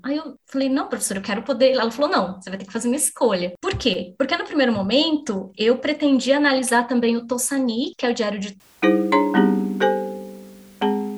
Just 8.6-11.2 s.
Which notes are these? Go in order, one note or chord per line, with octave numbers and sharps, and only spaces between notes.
G3 D#4 E4 G#4 C5
D4 G#4 C#5 A#5 C6
G3 B3 C4 D#4 G4 G#4
G4 A4 C5 G#5
G#3 C4 G#4 A5